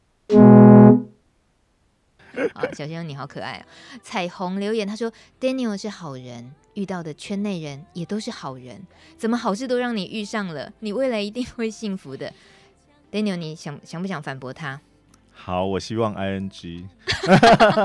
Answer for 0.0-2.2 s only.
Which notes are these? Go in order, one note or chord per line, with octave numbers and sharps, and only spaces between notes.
B2 G#3